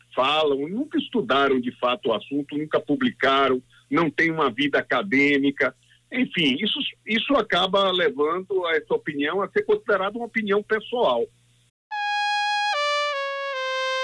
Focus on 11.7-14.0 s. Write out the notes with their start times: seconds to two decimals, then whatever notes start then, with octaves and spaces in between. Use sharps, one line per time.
11.94 G#5
12.74 D5
13.13 C#5
13.53 C5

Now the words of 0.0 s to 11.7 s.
falam nunca estudaram de fato o assunto, nunca publicaram, não tem uma vida acadêmica. Enfim, isso, isso acaba levando a essa opinião a ser considerada uma opinião pessoal.